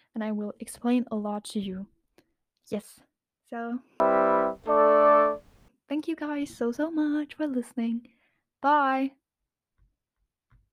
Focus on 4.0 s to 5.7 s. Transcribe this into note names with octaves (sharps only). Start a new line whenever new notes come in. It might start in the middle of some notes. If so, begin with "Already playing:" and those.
Already playing: G3 C4 E4 B4 E5
A3 D4 A4 D5